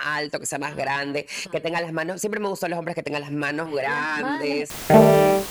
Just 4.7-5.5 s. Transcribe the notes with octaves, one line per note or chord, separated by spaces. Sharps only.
D#3 G3 A3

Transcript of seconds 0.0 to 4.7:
alto, que sea más grande, que tenga las manos, siempre me gustan los hombres que tengan las manos grandes.